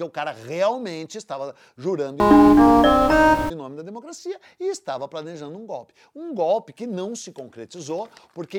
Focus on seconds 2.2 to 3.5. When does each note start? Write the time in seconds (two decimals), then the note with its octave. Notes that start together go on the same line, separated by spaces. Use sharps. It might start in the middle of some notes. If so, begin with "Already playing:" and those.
Already playing: G#3 F4
2.31 D4
2.57 A#3 D4
2.83 C4 D5
3.10 D#4 A#5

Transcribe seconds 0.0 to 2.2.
o cara realmente estava jurando